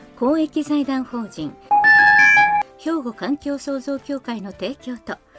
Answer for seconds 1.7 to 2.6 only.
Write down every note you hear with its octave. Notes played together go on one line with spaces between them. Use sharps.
G#5
A6
G#6
D7
G#5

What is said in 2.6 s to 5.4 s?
兵庫環境創造協会の提供と